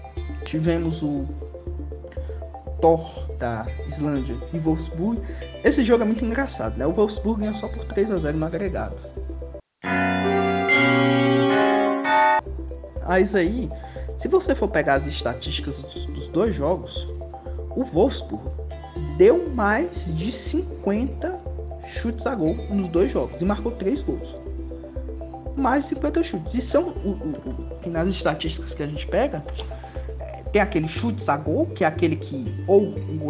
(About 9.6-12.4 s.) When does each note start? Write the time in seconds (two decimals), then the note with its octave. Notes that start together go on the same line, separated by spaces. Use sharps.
9.84 F#2 B3 F5
10.23 G4
10.69 B2 C#4 F5 C#6
11.49 G#3 F4 F#4
12.04 D#4 F#4 A5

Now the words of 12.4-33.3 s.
Mas aí se você for pegar as estatísticas dos, dos dois jogos, o Wolfsburg deu mais de 50 chutes a gol nos dois jogos e marcou 3 gols. Mais 50 chutes. E são o, o, o, que nas estatísticas que a gente pega, tem aquele chutes a gol, que é aquele que ou